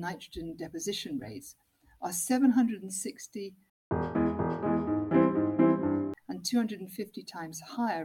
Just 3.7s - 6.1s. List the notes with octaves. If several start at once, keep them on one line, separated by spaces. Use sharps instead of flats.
E1
E2 E3 G#3
E1
E2 E3 G#3
G#2
E3 G3 C4 E4
G#2
E3 G3 C4 E4
G2